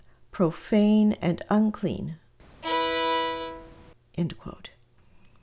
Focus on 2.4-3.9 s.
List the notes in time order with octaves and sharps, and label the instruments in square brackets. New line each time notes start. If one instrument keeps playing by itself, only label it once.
[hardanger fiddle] E4 B4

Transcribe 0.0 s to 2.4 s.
profane and unclean,